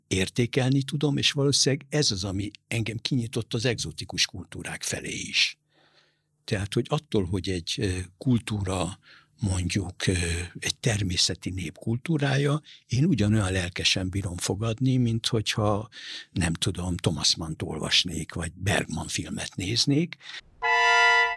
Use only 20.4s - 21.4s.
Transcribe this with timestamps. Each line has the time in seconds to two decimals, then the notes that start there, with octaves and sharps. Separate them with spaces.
20.65 A#4 F5 A5 B5